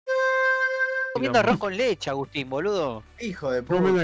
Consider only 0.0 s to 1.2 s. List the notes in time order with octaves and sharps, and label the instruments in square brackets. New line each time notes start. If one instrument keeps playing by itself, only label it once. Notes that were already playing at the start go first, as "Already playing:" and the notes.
[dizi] C5